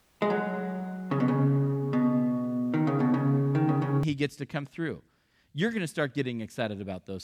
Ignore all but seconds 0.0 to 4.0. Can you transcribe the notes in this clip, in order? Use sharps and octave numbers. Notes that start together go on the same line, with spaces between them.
G#3
F#3
C#3
B2
C#3
B2
D#3
C#3
B2
C#3
D#3
C#3
C#3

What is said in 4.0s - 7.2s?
he gets to come through. You're going to start getting excited about those